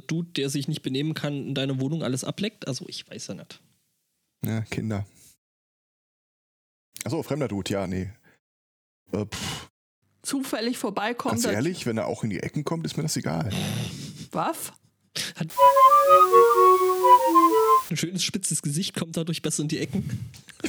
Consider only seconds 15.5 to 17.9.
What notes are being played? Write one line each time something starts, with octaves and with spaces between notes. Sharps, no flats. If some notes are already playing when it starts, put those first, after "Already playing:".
C#5 B5
C6
C#5
D6
F#4 D#6
A#4 C#6
D6
F#4 C#6
F#4
C5 B5
A#5
E4
C6
A4 B5
B5
C6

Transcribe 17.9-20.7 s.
ein schönes spitzes Gesicht, kommt dadurch besser in die Ecken. Ich